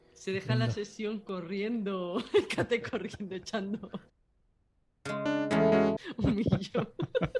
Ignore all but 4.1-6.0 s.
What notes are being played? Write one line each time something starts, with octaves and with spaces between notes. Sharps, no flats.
C#3 G#3
D4
E2 G#3 A3 C#4 E4
G#3 C#4 F#4